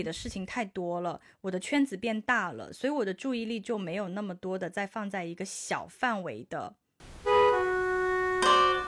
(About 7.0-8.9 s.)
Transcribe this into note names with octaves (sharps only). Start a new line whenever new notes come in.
G#4 B4
F#4
C5 D5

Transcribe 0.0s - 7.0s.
的事情太多了，我的圈子变大了，所以我的注意力就没有那么多的再放在一个小范围的